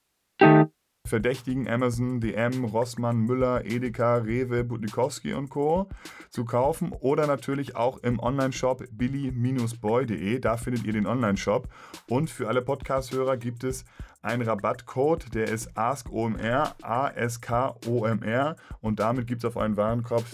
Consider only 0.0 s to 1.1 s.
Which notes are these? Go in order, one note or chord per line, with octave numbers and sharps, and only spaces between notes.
D#3 A3 D#4 G4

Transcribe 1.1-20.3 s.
Verdächtigen, Amazon, DM, Rossmann, Müller, Edeka, Rewe, Budnikowski und Co. zu kaufen oder natürlich auch im Online-Shop billy-boy.de. Da findet ihr den Online-Shop. Und für alle Podcast-Hörer gibt es einen Rabattcode, der ist ASKOMR, A-S-K-O-M-R und damit gibt es auf euren Warenkorb